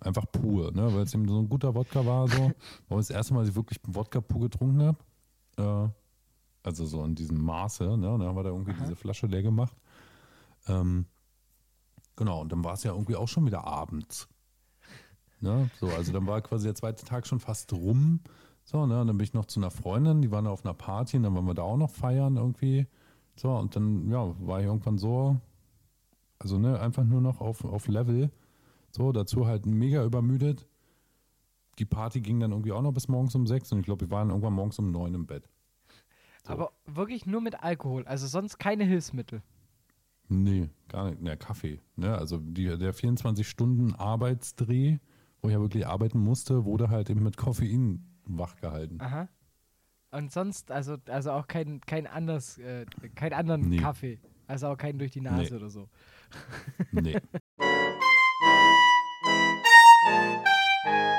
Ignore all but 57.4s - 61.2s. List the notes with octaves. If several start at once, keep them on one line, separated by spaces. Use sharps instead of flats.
G2 D3 F#3 A#3 C#4 B5
C6
G#2 E3 G3 C4 E4 B5
E3 G#3 C4 B5
A#5
A#2 F3 G#3 A5
G5
G#2 D#3 G#3 G#5